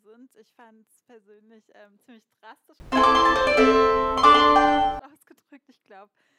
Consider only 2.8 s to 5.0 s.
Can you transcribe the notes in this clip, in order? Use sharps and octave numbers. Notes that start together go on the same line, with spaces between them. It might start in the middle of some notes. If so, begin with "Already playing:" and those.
C4 E4 A4 C6
D6
C6
A5
C5
D5
C4 A4 E5
C6
D4 A4 D6
C6
G5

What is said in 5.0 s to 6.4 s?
ausgedrückt. Ich glaube,